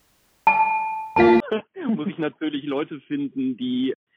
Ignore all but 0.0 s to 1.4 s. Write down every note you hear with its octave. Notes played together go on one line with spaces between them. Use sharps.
A5
A3 A#3 F4 F5 A5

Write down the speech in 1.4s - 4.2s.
muss ich natürlich Leute finden, die